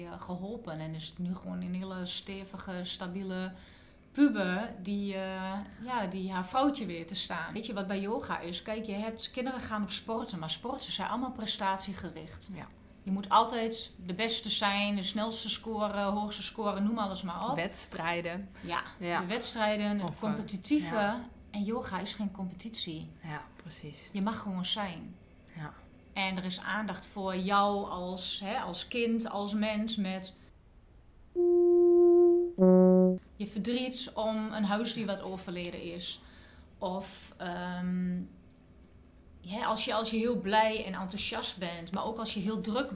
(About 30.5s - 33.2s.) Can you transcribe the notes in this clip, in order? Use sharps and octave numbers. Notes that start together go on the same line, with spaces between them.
F4
F#3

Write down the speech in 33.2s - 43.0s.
je verdriet om een huisdier wat overleden is. Of um, als, je, als je heel blij en enthousiast bent, maar ook als je heel druk